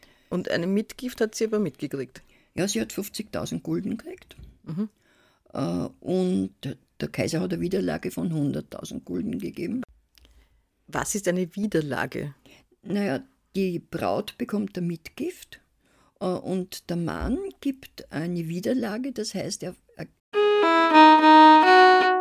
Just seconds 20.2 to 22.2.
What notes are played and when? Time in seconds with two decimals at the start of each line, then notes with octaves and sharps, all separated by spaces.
20.34 G#4
20.63 E4
20.92 D#4
21.21 D#4
21.64 F#4